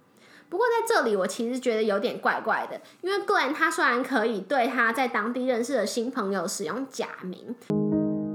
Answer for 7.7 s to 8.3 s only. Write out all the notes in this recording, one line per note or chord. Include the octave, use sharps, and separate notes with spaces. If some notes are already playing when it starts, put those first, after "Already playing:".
Already playing: D#3 G#3
D#4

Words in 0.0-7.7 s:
不过在这里，我其实觉得有点怪怪的，因为固然他虽然可以对他在当地认识的新朋友使用假名，